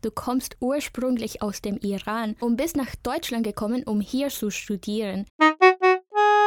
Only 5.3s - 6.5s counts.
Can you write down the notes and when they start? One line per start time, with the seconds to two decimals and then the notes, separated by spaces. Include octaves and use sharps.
5.41 D#4
5.62 F#4
5.83 F#4
6.15 G#4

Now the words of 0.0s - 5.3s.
Du kommst ursprünglich aus dem Iran und bist nach Deutschland gekommen, um hier zu studieren.